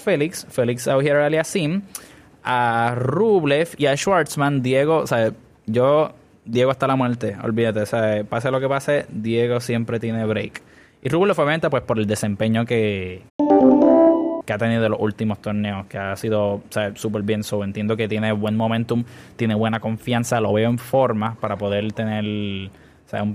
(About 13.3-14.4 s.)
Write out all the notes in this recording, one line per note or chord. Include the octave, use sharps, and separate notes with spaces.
D4
G4
C4
D4
E4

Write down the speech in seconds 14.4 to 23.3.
ha tenido en los últimos torneos, que ha sido súper bien, so, entiendo que tiene buen momentum, tiene buena confianza, lo veo en forma para poder tener un